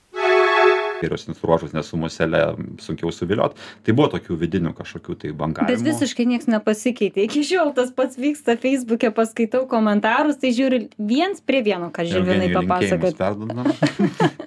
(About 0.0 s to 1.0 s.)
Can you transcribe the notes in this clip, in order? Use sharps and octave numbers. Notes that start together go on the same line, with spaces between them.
F#4 G#4 E5 G#5 A5 C#6